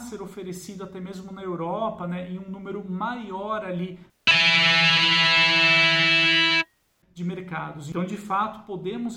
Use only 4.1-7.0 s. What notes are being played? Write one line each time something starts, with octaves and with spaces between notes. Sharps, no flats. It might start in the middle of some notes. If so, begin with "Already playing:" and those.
E4 G#5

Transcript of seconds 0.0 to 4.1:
ser oferecido até mesmo na Europa, né, em um número maior ali